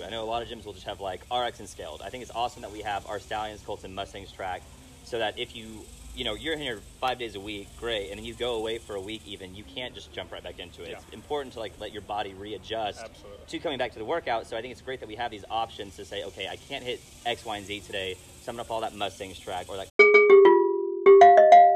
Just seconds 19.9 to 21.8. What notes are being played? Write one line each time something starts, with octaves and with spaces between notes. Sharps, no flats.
G#4
G#4
G4
F4
G4
F5
D#5
F5